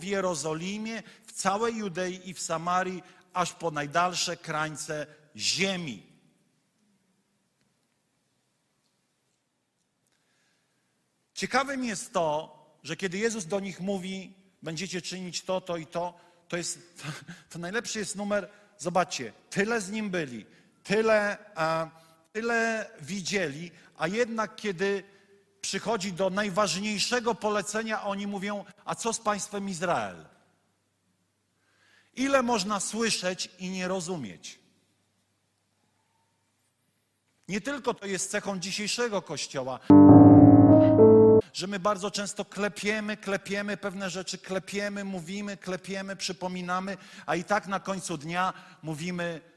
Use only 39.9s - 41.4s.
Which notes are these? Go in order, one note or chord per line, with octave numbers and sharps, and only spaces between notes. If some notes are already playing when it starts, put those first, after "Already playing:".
Already playing: G2 D3
A1
A1
D#4
A3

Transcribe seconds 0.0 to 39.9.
Jerozolimie, w całej Judei i w Samarii, aż po najdalsze krańce ziemi. Ciekawym jest to, że kiedy Jezus do nich mówi, będziecie czynić to, to i to, to jest, to, to najlepszy jest numer, zobaczcie, tyle z Nim byli, tyle, a, tyle widzieli, a jednak kiedy przychodzi do najważniejszego polecenia, oni mówią, a co z państwem Izrael? Ile można słyszeć i nie rozumieć? Nie tylko to jest cechą dzisiejszego Kościoła,